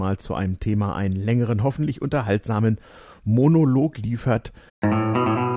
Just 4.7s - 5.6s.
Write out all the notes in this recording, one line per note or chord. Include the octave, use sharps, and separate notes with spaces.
G#2
A2
B2
A2
B2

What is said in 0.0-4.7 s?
mal zu einem Thema einen längeren, hoffentlich unterhaltsamen Monolog liefert,